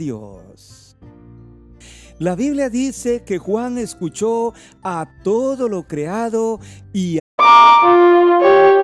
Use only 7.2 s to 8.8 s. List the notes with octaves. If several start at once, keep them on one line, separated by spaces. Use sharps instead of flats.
A#5 D6
F4
G4 C#5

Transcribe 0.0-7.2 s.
Dios. La Biblia dice que Juan escuchó a todo lo creado y